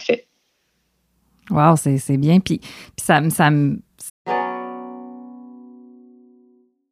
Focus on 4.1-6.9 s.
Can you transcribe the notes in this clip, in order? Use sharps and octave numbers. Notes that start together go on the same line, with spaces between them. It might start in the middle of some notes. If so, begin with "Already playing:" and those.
F#3 B3 C#4 D5